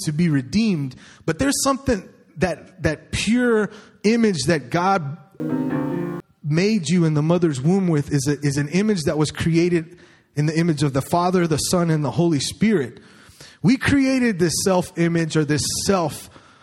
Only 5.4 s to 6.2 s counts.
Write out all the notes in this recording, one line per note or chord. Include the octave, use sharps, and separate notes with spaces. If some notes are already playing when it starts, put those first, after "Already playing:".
Already playing: D#3 B3 C#4
C3
D2
F3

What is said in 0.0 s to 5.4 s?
to be redeemed. But there's something that, that pure image that God